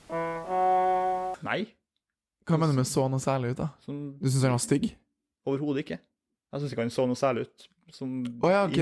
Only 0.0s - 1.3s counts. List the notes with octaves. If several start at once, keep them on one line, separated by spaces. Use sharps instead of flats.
E3
F#3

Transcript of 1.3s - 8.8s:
Nei. Hva mener du med så noe særlig ut, da? Som Du syns han var stygg? Overhodet ikke. Jeg syns ikke han så noe særlig ut som oh, ja, okay.